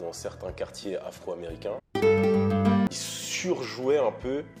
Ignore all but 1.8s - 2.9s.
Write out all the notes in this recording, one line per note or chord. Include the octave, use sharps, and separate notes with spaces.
G4
G2 A4
G3
G4
G2
G2
G3 A#3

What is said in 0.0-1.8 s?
dans certains quartiers afro-américains.